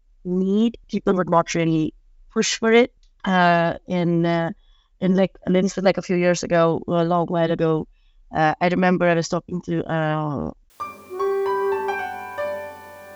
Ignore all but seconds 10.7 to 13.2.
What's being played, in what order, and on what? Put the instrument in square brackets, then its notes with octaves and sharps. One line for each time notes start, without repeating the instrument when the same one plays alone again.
[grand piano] D6
[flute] F#4
[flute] G4 [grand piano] C#6
[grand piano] B5
A5
G5
F#5
D5